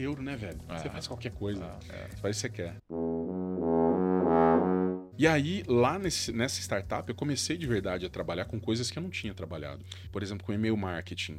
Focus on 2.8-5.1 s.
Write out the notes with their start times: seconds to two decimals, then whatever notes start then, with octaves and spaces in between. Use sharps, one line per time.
2.91 E2
3.24 F#2
3.57 E2
3.90 F#2
4.23 E2
4.57 F#2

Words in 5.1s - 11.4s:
E aí, lá nesse- nessa startup, eu comecei de verdade a trabalhar com coisas que eu não tinha trabalhado. Por exemplo, com e-mail marketing.